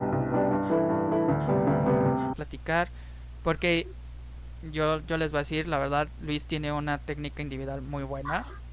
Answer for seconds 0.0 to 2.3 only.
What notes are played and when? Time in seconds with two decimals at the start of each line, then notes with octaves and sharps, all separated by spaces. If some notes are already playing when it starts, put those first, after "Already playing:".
Already playing: C2 B2 G3 D4
0.12 C2
0.31 B2 G3 D4
0.51 G2
0.70 E3 A3 E4
0.89 G2
1.08 E3 A3 E4
1.28 D2
1.47 C3 G3 B3
1.67 D2
1.86 C3 G3 B3
2.05 C3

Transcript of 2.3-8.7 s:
platicar, porque yo, yo les voy a decir, la verdad, Luis tiene una técnica individual muy buena